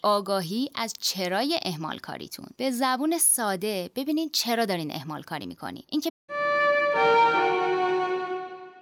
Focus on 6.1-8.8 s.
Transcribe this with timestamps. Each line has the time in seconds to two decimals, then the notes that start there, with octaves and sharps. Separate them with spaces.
6.32 D5
6.96 A#4 G5
7.38 F#4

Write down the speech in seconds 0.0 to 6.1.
آگاهی از چرای اهمال کاریتون به زبون ساده ببینین چرا دارین اهمال کاری می‌کنین اینکه